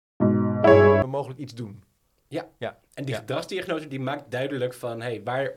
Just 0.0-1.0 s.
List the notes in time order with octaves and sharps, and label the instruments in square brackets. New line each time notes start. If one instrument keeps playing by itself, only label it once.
[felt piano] G#2 B2
[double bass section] G2 [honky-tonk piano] E4 C#5 [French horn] G#4